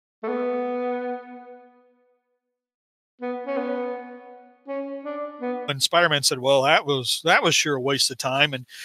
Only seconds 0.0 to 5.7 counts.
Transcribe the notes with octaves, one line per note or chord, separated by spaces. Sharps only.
A3
B3
B3
C#4
B3
C#4
D4
B3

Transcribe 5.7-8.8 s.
And Spider-Man said, "Well, that was that was sure a waste of time." And